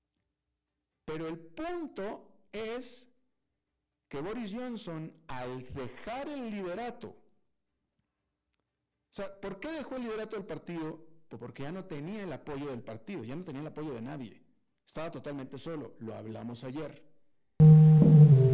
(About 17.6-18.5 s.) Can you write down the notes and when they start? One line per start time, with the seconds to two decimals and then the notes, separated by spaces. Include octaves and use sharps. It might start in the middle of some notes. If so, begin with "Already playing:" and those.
Already playing: D#3
18.02 D#3
18.17 D3
18.32 C3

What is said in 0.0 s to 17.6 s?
Pero el punto es que Boris Johnson, al dejar el liderato, o sea, ¿por qué dejó el liderato del partido? Pues porque ya no tenía el apoyo del partido, ya no tenía el apoyo de nadie. Estaba totalmente solo, lo hablamos ayer.